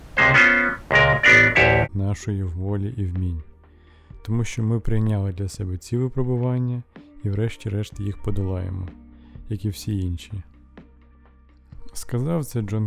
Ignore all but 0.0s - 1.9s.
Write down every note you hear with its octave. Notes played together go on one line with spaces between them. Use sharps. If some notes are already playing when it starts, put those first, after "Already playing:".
C#2 C3 G#3 C5
B3 C#4 F4 C5
C#2 A#2 G#3 A#4
A1 B3 D4 A#4 D5
A1 D2 G4 C#5 E5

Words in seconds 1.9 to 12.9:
нашої волі і вмінь. Тому що ми прийняли для себе ці випробування і, врешті-решт, їх подолаємо, як і всі інші. Сказав це Джон